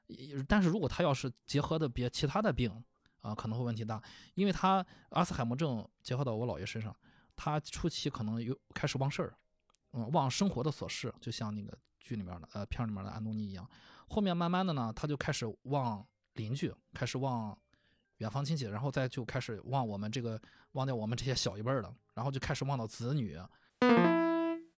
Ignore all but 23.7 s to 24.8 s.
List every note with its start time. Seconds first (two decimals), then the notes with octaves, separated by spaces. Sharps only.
23.82 B3
23.89 A#3
23.97 F3
24.04 E4